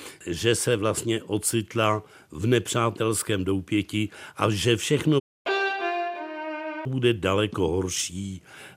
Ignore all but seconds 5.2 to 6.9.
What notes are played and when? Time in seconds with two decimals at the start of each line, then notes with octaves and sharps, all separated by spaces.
5.46 G4
5.82 F4
6.17 D#4